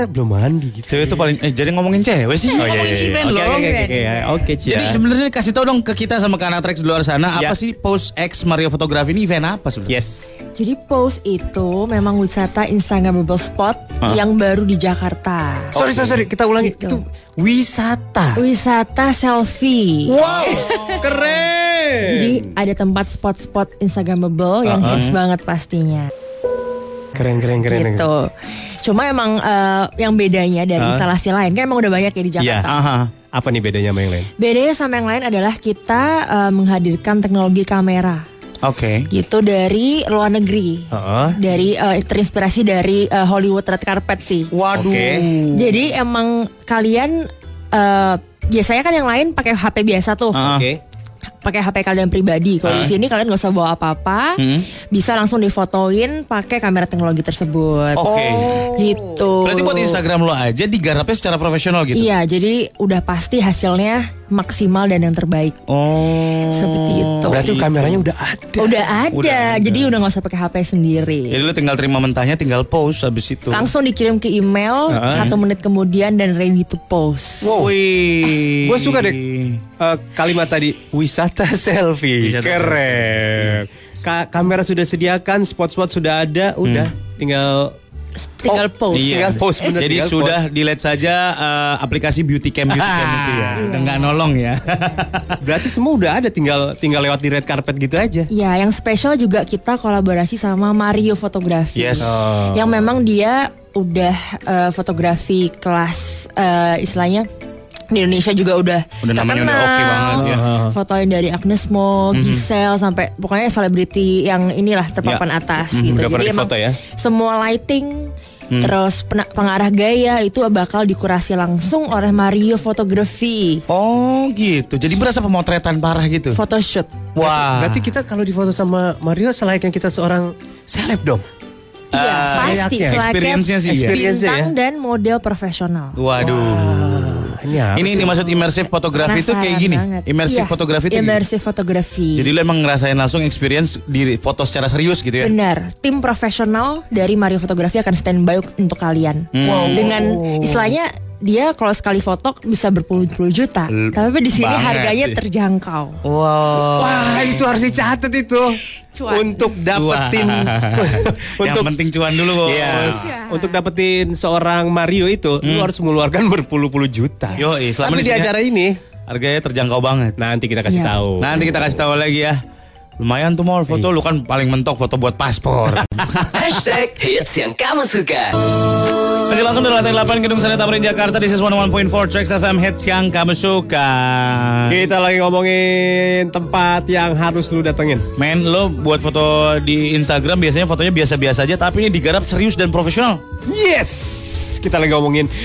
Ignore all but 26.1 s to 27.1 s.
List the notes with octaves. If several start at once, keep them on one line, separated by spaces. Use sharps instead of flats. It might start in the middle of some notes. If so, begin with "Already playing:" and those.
Already playing: C5
B4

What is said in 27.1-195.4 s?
Keren, keren, keren, Gitu. Cuma emang eh, yang bedanya dari Ah. instalasi lain kan emang udah banyak ya di Iya Jakarta. Aha. Apa nih bedanya sama yang lain? Bedanya sama yang lain adalah kita eh, menghadirkan teknologi kamera Oke. gitu dari luar negeri. Heeh. Dari eh, terinspirasi dari eh, Hollywood red carpet sih. Waduh. Oke. Jadi emang kalian eh, biasanya kan yang lain pakai HP biasa tuh. Ah. Oke Pakai HP kalian pribadi. Kalau di sini kalian gak usah bawa apa-apa. Hmm. Bisa langsung difotoin pakai kamera teknologi tersebut. Oke. Gitu. Berarti buat Instagram lo aja digarapnya secara profesional gitu. Iya, jadi udah pasti hasilnya maksimal dan yang terbaik. Oh. Seperti itu. Berarti kameranya udah ada Udah ada, Udah ada. jadi udah nggak usah pakai HP sendiri. Jadi lo tinggal terima mentahnya tinggal post habis itu. Langsung dikirim ke email Ah. satu menit kemudian dan ready to post. Wow. Wih. Gue suka deh eh, kalimat tadi wisata selfie. Wisata Keren. Ka- kamera sudah sediakan, spot-spot sudah ada, udah tinggal Tinggal post. Iya. Tinggal post, bener, Jadi tinggal sudah delete saja eh, aplikasi beauty cam beauty cam itu ya. Udah nggak nolong ya. berarti semua udah ada, tinggal tinggal lewat di red carpet gitu aja. Ya, yang spesial juga kita kolaborasi sama Mario Fotografi. Yes. Oh. Yang memang dia udah eh, fotografi kelas eh, istilahnya di Indonesia juga udah Udah namanya udah terkenal. oke banget, ya. Fotoin dari Agnes Mo, Giselle sampai pokoknya selebriti yang inilah terpapan atas gitu. Udah Jadi emang difoto ya? semua lighting Hmm. Terus pengarah gaya itu bakal dikurasi langsung oleh Mario Fotografi. Oh gitu. Jadi berasa pemotretan parah gitu. Photoshoot. Wah. Berarti kita kalau difoto sama Mario selayaknya kita seorang seleb dong. Iya, Ah, pasti. kayaknya. Selayaknya Experience-nya sih ya. Experience-nya bintang dan model profesional. Waduh. Ini apa Ini ini maksud immersive fotografi itu kayak gini. Immersive Iya, fotografi itu. Immersive fotografi. Jadi lo emang ngerasain langsung experience di foto secara serius gitu ya? Benar, tim profesional dari Mario Fotografi akan standby untuk kalian. Hmm. Dengan istilahnya dia kalau sekali foto bisa berpuluh-puluh juta. L- Tapi di sini banget. harganya terjangkau. Wow. Wah, itu harus dicatat itu. Cuan. Untuk dapetin Yang untuk penting cuan dulu bos. Iya. Untuk dapetin seorang Mario itu, lu harus mengeluarkan berpuluh-puluh juta. Hmm. Yoi, selama Tapi di acara ini Harganya terjangkau banget. nanti kita kasih Iya. tahu. Nanti kita kasih tahu lagi ya. Lumayan tuh mau foto lu kan paling mentok foto buat paspor. Hashtag hits yang kamu suka. Masih langsung dari lantai 8 Gedung Sari Tamrin Jakarta is 101.4 Tracks FM Hits yang kamu suka Kita lagi ngomongin tempat yang harus lu datengin. Men lo buat foto di Instagram biasanya fotonya biasa-biasa aja Tapi ini digarap serius dan profesional Yes. Kita lagi ngomongin